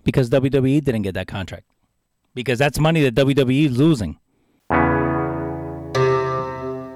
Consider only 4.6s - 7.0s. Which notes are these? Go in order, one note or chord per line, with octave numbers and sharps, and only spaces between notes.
E2 C#3 B3
C3